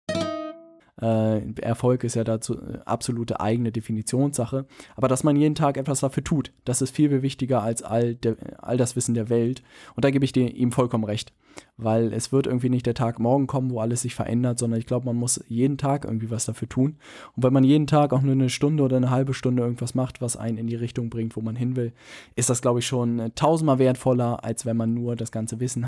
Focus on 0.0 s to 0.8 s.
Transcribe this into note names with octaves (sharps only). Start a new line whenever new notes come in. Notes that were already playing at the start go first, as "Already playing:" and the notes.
D#5
E4
D#4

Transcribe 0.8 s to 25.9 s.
äh, Erfolg ist ja dazu äh, absolute eigene Definitionssache. Aber dass man jeden Tag etwas dafür tut, das ist viel, viel wichtiger als all, der, all das Wissen der Welt. Und da gebe ich dir, ihm vollkommen recht. Weil es wird irgendwie nicht der Tag morgen kommen, wo alles sich verändert, sondern ich glaube, man muss jeden Tag irgendwie was dafür tun. Und wenn man jeden Tag auch nur eine Stunde oder eine halbe Stunde irgendwas macht, was einen in die Richtung bringt, wo man hin will, ist das, glaube ich, schon äh, tausendmal wertvoller, als wenn man nur das ganze Wissen